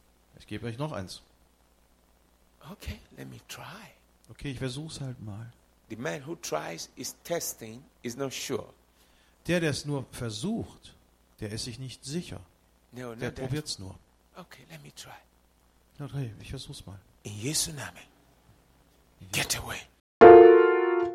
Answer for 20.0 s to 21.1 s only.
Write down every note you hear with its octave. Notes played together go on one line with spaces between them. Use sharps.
F4 F#4 A4 A#4 F5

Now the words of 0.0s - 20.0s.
Ich gebe euch noch eins. Okay, let me try. Okay, ich versuch's halt mal. The man who tries is testing, is not sure. Der, der es nur versucht, der ist sich nicht sicher. No, Der that. probiert's nur. Okay, let me try. Na, hey, ich versuch's mal. In Jesu Namen, get away.